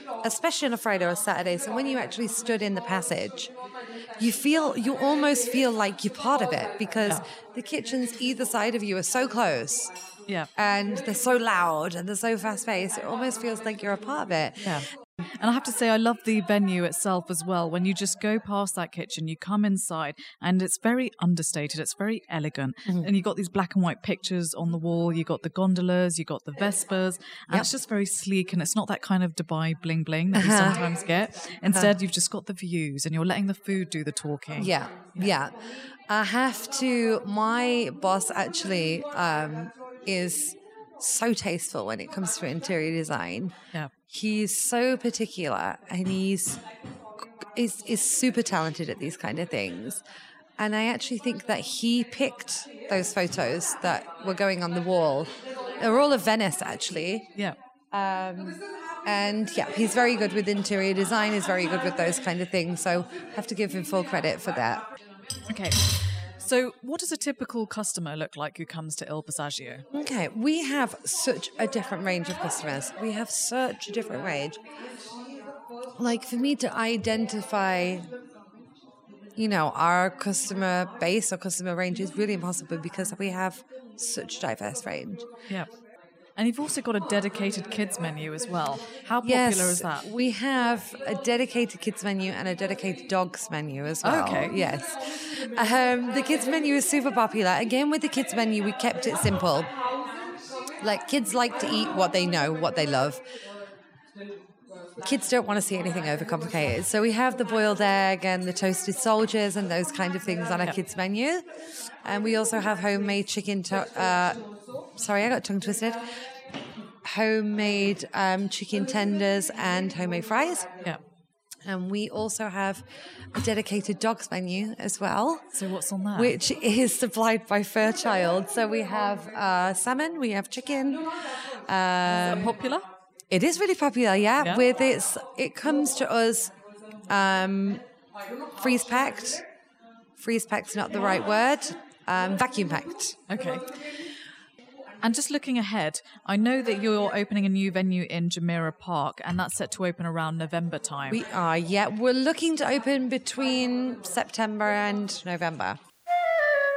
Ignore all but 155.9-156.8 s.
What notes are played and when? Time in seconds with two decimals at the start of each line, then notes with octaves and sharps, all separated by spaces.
156.08 F5
156.24 E5
156.39 D5
156.54 C#5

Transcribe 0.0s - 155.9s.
especially on a Friday or a Saturday, so when you actually stood in the passage, you feel you almost feel like you're part of it because the kitchens either side of you are so close Yeah, and they're so loud and they're so fast paced. It almost feels like you're a part of it. yeah. And I have to say, I love the venue itself as well. When you just go past that kitchen, you come inside, and it's very understated. It's very elegant, Mm-hmm. and you got these black and white pictures on the wall. You got the gondolas, you got the Vespas, and it's just very sleek. And it's not that kind of Dubai bling bling that you Uh-huh. sometimes get. Instead, you've just got the views, and you're letting the food do the talking. Yeah, yeah. I have to. My boss actually um, is so tasteful when it comes to interior design. yeah. He's so particular, and he's is is super talented at these kind of things. And I actually think that he picked those photos that were going on the wall. They're all of Venice, actually. Yeah. Um, and yeah, he's very good with interior design. He's very good with those kind of things. So I have to give him full credit for that. Okay. So, what does a typical customer look like who comes to Il Passaggio? Okay, we have such a different range of customers. We have such a different range. Like for me to identify, you know, our customer base or customer range is really impossible because we have such diverse range. Yeah. And you've also got a dedicated kids menu as well. How popular is that? We have a dedicated kids menu and a dedicated dogs menu as well. Okay. Yes. Um, the kids menu is super popular. Again, with the kids menu, we kept it simple. Like kids like to eat what they know, what they love. Kids don't want to see anything overcomplicated. So we have the boiled egg and the toasted soldiers and those kind of things on our Yep. kids menu. And we also have homemade chicken. To- uh, sorry, I got tongue twisted. Homemade um, chicken tenders and homemade fries. Yeah. And we also have a dedicated dogs menu as well, So, what's on that? which is supplied by Fairchild. So we have uh, salmon, we have chicken. Is that popular? It is really popular, yeah. Yeah. With its, it comes to us um, freeze packed. Freeze packed's not the right word. Um, vacuum packed. Okay. And just looking ahead, I know that you're opening a new venue in Jumeirah Park, and that's set to open around November time. We are, yeah. We're looking to open between September and November.